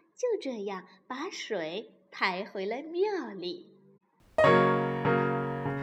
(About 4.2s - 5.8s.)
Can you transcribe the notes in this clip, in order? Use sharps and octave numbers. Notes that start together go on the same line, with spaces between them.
D#5
C#3 F#3 A#3 C#5
C#3 F#3 A#3
C#3